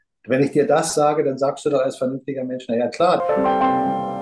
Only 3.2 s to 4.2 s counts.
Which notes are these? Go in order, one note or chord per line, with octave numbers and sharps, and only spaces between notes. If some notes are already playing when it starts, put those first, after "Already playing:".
Already playing: C5 F5
A4 D5
G3 C4
G5 C6
C3 G5 C6
G3 C4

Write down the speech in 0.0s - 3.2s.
wenn ich dir das sage, dann sagst du doch als vernünftiger Mensch, na ja klar,